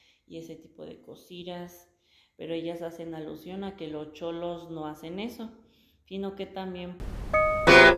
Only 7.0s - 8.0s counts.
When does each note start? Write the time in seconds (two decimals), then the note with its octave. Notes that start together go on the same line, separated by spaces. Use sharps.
7.34 D#5 D#6 C#7
7.67 C3 F#3 B3 F4 G#4 C5